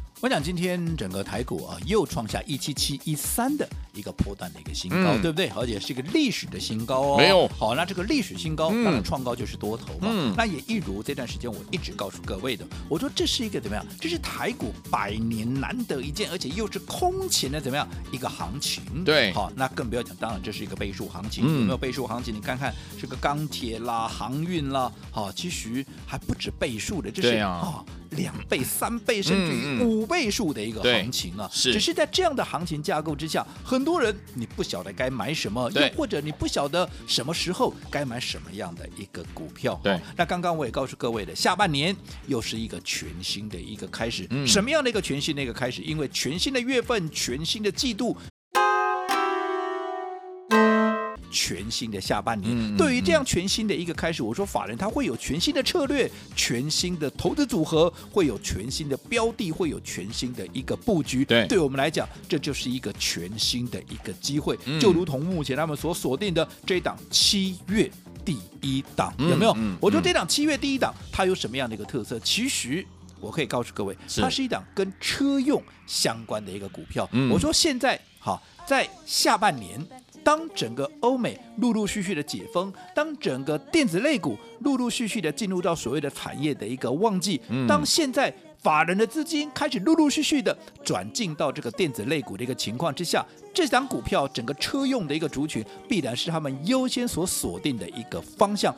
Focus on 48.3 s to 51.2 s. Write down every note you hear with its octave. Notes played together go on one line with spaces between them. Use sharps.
F#4 G#4 C5
E4 F4 G4
A3 C5 D#5 E5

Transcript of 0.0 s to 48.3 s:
我想今天整个台股啊，又创下一七七一三的一个波段的一个新高，嗯对不对？而且是一个历史的新高哦。没有好，那这个历史新高，嗯当然创高就是多头嘛。嗯那也一如这段时间我一直告诉各位的，我说这是一个怎么样？这是台股百年难得一见，而且又是空前的怎么样一个行情？对好，那更不要讲，当然这是一个倍数行情，嗯有没有倍数行情？你看看这个钢铁啦、航运啦，好，其实还不止倍数的，这是啊哦两倍、三倍，甚至于五倍数的一个行情啊。是只是在这样的行情架构之下，很多人你不晓得该买什么，又或者你不晓得什么时候该买什么样的一个股票。对。哦那刚刚我也告诉各位的，下半年又是一个全新的一个开始。嗯。什么样的一个全新的一个开始？因为全新的月份、全新的季度、